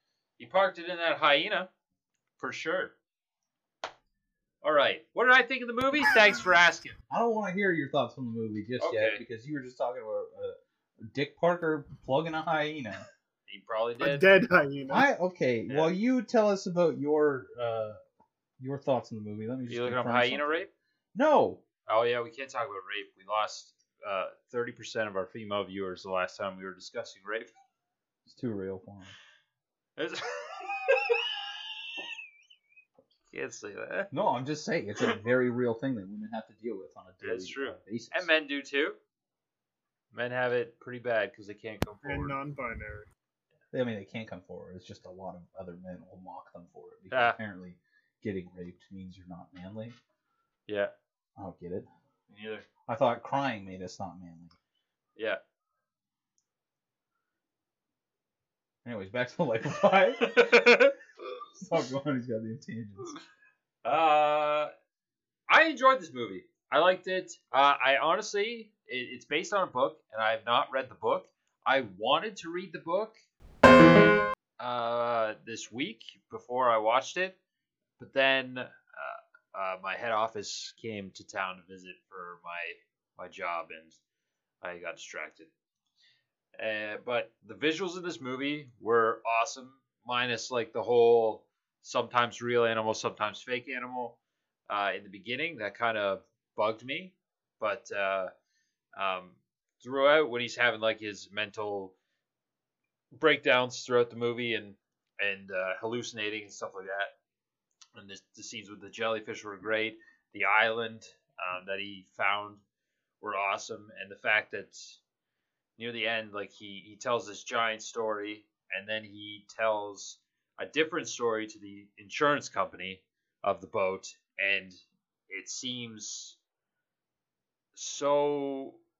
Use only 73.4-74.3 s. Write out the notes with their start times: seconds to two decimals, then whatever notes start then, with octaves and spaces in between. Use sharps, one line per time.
73.63 E2 C5
73.79 E3
73.96 G#3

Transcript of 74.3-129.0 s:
uh, this week before I watched it, but then uh, my head office came to town to visit for my my job, and I got distracted. Uh, but the visuals of this movie were awesome, minus like the whole sometimes real animal, sometimes fake animal uh, in the beginning. That kind of bugged me. But uh, um, throughout, when he's having like his mental breakdowns throughout the movie and and uh, hallucinating and stuff like that, and the, the scenes with the jellyfish were great. The island um, that he found were awesome, and the fact that near the end, like he he tells this giant story, and then he tells a different story to the insurance company of the boat, and it seems so